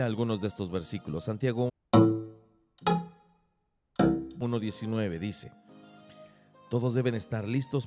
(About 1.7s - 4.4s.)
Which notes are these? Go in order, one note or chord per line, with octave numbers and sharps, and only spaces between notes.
A2
G#4
C2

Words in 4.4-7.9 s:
1.19 dice, todos deben estar listos